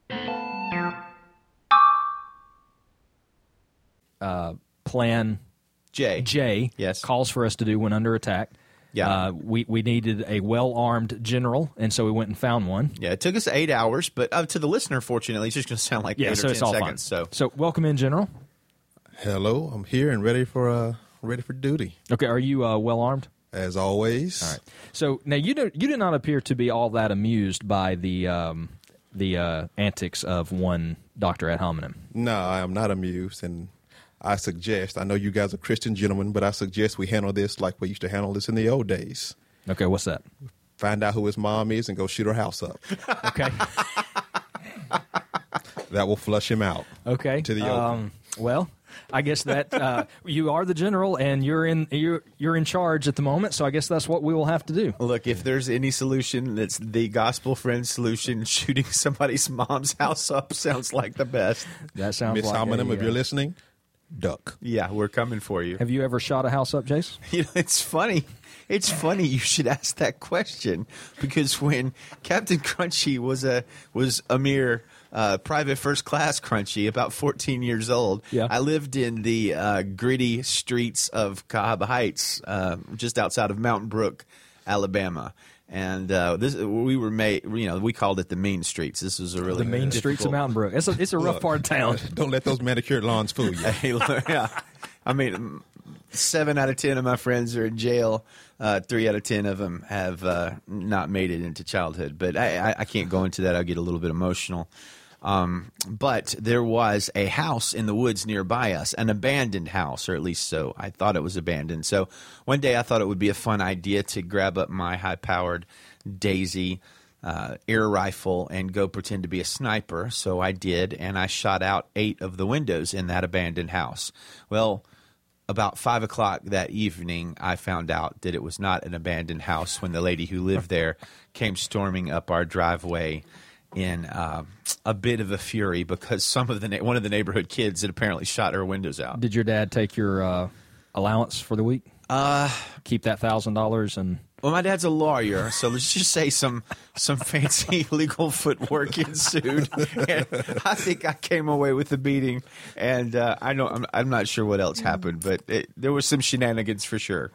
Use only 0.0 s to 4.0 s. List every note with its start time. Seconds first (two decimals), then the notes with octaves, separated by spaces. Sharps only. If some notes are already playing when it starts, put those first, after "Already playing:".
0.11 B2 A3 B3 C5 F#5
0.28 B4 F5 F#5 A5
0.53 G3
0.72 F3 A5
1.71 G#5 C#6 D6 E6 G6